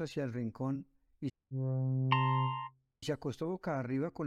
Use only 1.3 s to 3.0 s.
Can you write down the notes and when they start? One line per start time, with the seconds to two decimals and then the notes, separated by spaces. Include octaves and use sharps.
1.51 C3
2.12 A5 A#5 C6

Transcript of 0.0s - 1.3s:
hacia el rincón y